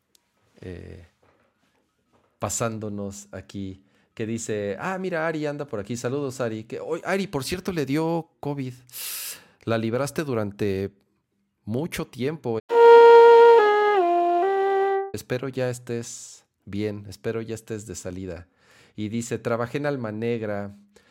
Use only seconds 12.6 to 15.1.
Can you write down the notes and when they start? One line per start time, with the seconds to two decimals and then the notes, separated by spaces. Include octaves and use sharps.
12.74 A#4
13.59 G#4
14.01 F4
14.42 G4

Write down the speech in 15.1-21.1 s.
Espero ya estés bien. Espero ya estés de salida. Y dice, trabajé en Alma Negra.